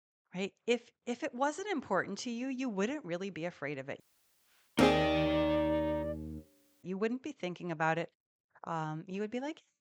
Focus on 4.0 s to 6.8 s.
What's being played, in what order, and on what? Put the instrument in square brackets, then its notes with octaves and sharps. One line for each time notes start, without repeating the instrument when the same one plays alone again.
[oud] D#2 [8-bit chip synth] A#3 C4 G#4 [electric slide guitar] D#4 G5 [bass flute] D5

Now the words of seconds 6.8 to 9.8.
You wouldn't be thinking about it. Um, you would be like,